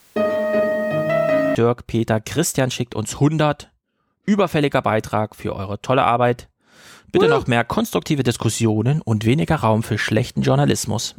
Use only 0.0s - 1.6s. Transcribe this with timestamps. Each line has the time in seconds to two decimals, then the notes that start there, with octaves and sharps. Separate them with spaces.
0.16 A3 D#5
0.53 A3 D#5
0.91 D#3 D#5
1.09 E5
1.29 C#4 D#5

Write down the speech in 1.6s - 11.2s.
Dirk, Peter, Christian schickt uns 100. Überfälliger Beitrag für eure tolle Arbeit. Bitte noch mehr konstruktive Diskussionen und weniger Raum für schlechten Journalismus.